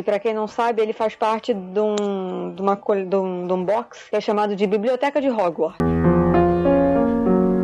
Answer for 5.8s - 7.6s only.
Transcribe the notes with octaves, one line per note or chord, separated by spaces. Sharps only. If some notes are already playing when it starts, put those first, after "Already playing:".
Already playing: E2
F3
F4
C#4
A#3
F#3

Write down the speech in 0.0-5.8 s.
para quem não sabe ele faz parte de um, de uma de um, de um box que é chamado de Biblioteca de Hogwarts.